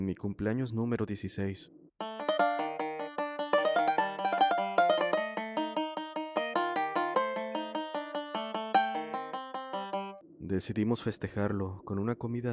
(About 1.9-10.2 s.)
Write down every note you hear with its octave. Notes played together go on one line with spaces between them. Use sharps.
A3
D4
D#5
D4 F5
D#3
D#3
D4
D4
D4
D#3 D5
D#5
D#3 F5
G5
G3 A5
G3
G5
F5
D4 G5
F5
G3
F3 F5
D#5
F3 D5
A3 D#5
A3
D#4
D#4
D#4
D#4
A#3 D#5
D#3 F4
D#3 G4
D#3 F4
A3 C5
A3
D#4
D#4
D4
D4
A3
A3
A3 G5
D#3
C4
C4
C4
G3
G3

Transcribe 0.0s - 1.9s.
mi cumpleaños número 16,